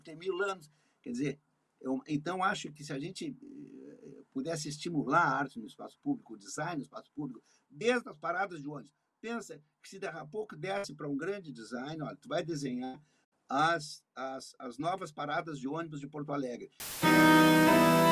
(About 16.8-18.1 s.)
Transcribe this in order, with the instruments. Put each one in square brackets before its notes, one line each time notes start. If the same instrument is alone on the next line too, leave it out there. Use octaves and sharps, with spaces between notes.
[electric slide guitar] E3 G3 B3 [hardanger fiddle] D#4
[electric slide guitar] E3 G3 B3 [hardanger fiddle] E4